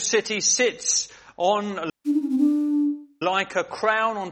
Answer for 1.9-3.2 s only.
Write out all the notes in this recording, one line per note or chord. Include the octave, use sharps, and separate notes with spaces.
D4
D#4
C#4
C4
D4